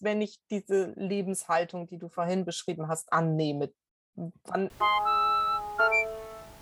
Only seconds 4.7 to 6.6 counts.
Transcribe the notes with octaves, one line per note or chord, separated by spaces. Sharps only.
G#3 G#4 C6
E6
A3 A4 F6
D7